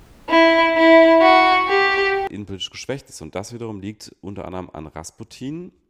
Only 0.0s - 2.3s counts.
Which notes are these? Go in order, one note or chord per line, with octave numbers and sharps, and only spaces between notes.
E4
E4
F#4
G4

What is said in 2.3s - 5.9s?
innenpolitisch geschwächt ist. Und das wiederum liegt unter anderem an Rasputin,